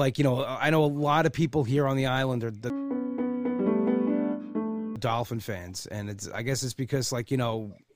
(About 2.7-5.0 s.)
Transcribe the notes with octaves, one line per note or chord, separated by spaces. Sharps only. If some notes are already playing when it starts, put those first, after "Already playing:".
Already playing: C#4
B3
B3
B3
G3
A3
B3
D4
A3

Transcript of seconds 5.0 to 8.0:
Dolphin fans, and it's I guess it's because like you know